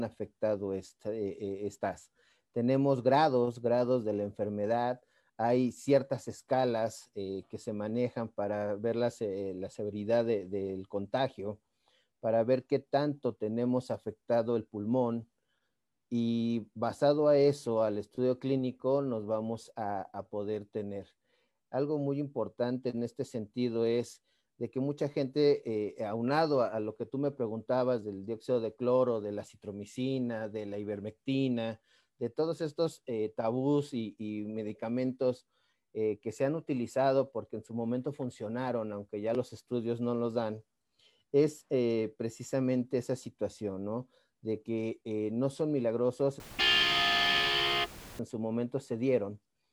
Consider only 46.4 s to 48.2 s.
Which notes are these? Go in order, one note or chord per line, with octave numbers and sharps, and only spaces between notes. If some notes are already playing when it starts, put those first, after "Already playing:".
F4 G#4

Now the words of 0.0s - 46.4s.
afectado eh, estás. Tenemos grados, grados de la enfermedad, hay ciertas escalas que se manejan para ver la, severidad del contagio, para ver qué tanto tenemos afectado el pulmón, y basado a eso, al estudio clínico, nos vamos a, poder tener. Algo muy importante en este sentido es de que mucha gente, eh, aunado a, lo que tú me preguntabas del dióxido de cloro, de la citromicina, de la ivermectina, de todos estos eh, tabús y, medicamentos eh, que se han utilizado porque en su momento funcionaron, aunque ya los estudios no los dan, es precisamente esa situación, ¿no? de que eh, no son milagrosos,